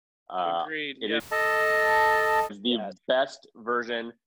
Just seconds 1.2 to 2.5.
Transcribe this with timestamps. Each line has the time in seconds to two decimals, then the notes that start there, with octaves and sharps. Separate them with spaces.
1.32 A4 D#5 A5